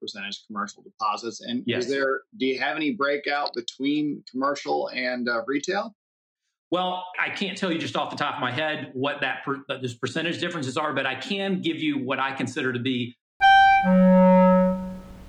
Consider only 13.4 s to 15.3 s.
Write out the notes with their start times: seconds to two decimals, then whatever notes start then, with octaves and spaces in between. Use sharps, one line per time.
13.42 G5
13.86 F#3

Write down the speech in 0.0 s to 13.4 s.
percentage commercial deposits. And yes. is there? Do you have any breakout between commercial and uh, retail? Well, I can't tell you just off the top of my head what that per, those percentage differences are, but I can give you what I consider to be